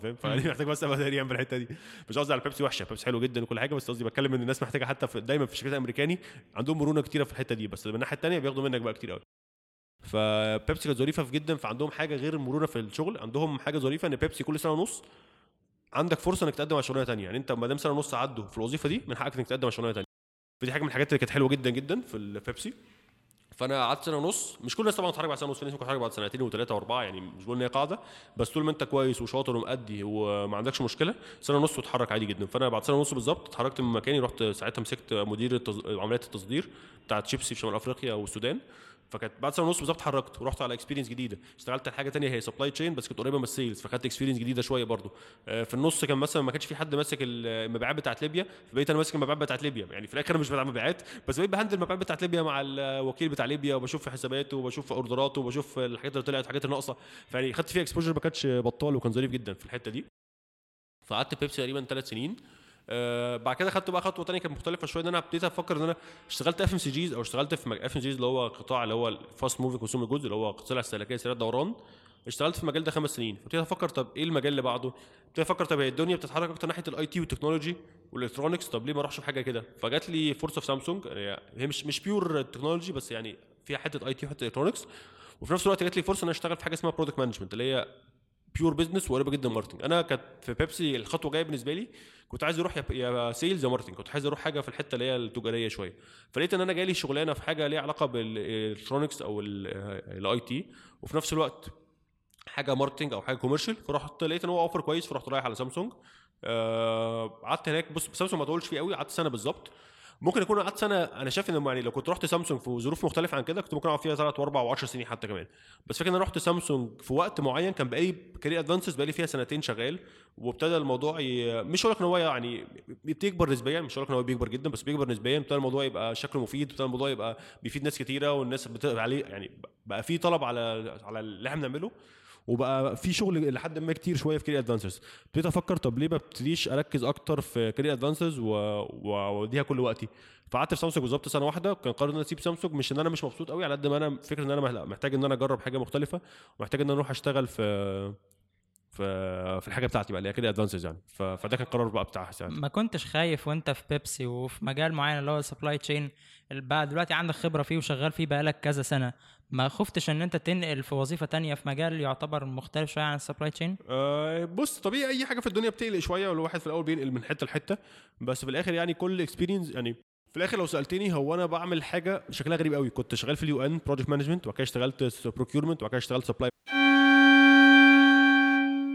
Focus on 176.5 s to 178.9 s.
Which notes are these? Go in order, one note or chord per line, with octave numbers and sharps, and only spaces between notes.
C#4 G5